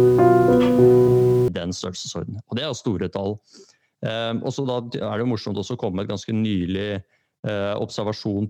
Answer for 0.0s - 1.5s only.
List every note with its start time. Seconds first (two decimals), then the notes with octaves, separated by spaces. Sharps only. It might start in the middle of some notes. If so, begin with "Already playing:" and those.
Already playing: B2 B3
0.18 F4
0.48 B3
0.78 B2
1.08 B2